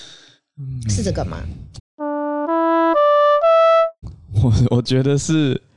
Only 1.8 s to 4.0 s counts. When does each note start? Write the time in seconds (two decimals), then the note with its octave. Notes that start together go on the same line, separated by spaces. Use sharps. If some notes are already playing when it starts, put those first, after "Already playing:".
2.00 D4
2.47 E4
2.94 D5
3.43 E5